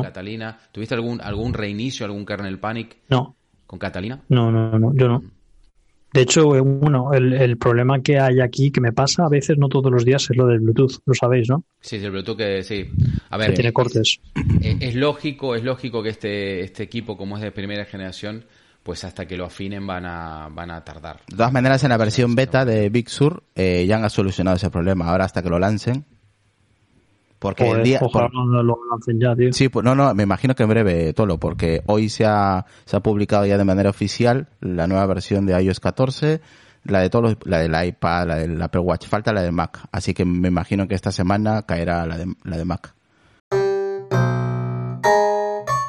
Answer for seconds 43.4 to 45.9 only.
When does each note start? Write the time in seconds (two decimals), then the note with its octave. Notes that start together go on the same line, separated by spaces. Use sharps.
43.52 G3
44.12 B1 C5
45.04 G#3 B4 A#5
45.67 D5 C#6